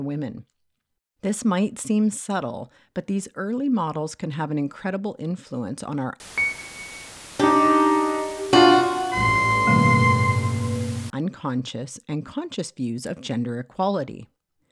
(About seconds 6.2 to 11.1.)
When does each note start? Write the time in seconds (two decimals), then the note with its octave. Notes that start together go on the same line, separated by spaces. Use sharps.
6.38 C#7
7.39 D4 D#4 G4
8.53 D4 F4 F#4
9.13 A1 G2 C6
9.67 B2 D#3 G3 A3 A#3 B4